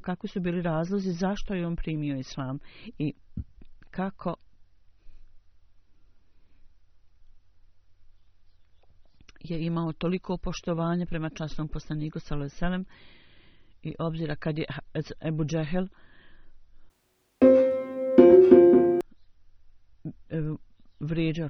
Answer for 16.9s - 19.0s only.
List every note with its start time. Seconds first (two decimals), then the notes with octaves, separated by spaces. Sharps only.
17.42 C4
18.18 F3
18.30 F#3
18.51 F3
18.73 F3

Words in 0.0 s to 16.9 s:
kako su bili razlozi, zašto je on primio islam i kako je imao toliko poštovanja prema časnom poslaniku Saloselem i obzira kad je Ebu Džehel